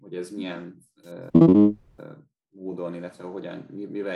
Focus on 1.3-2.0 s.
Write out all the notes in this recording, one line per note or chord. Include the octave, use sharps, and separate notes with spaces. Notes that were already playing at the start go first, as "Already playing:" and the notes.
E2
E3
F#2
G#2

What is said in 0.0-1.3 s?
hogy ez milyen